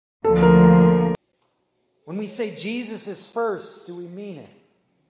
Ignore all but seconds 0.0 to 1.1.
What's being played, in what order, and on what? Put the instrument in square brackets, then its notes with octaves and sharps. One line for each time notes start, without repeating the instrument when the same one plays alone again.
[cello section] D2 D3 F3 A#3 [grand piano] A4
[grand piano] A#4